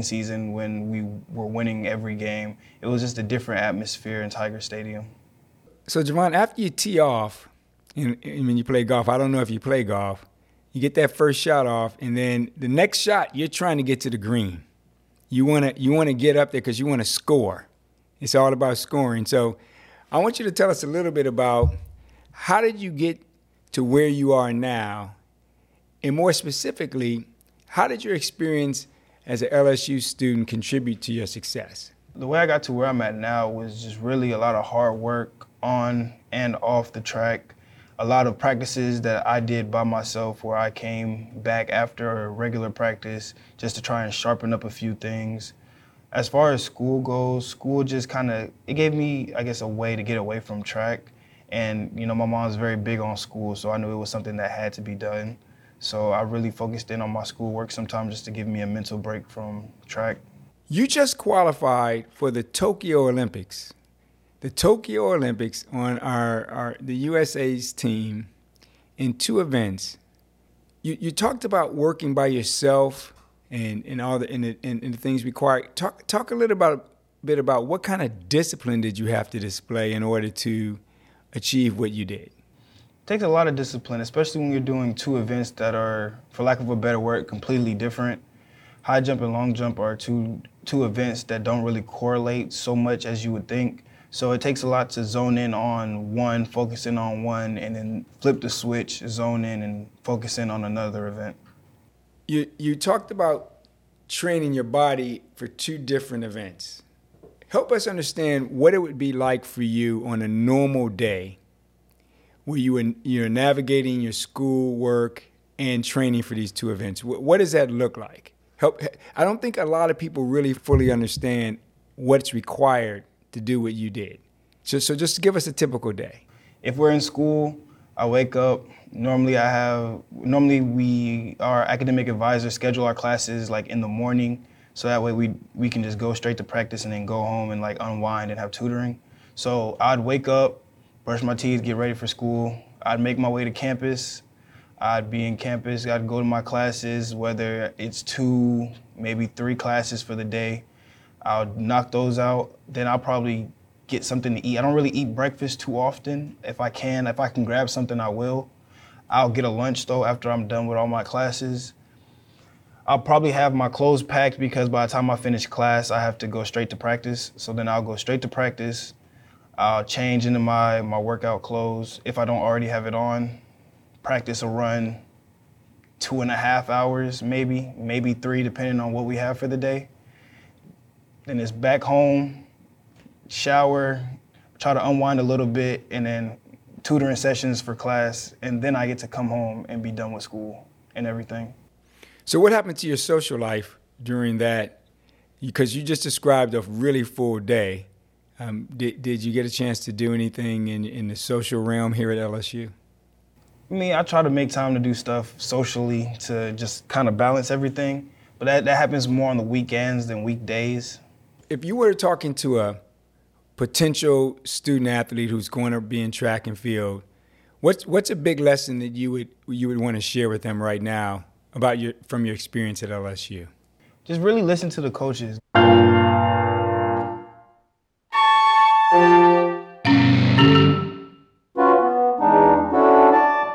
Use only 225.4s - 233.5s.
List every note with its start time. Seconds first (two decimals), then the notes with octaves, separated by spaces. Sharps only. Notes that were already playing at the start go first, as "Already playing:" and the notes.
225.55 G2 A#2 F5 G6
228.14 A5 C#6
228.93 F3 G4
229.85 G2 B2 C#4 F5
230.38 D2 G2 C#4 G4 A4
230.55 G4
231.58 C#4 F4 F#4 B4
231.81 B3
232.20 E2 G#3 D4 D#4
232.72 C#4 D4 E4 F#4 A4
233.12 D5 A5 D6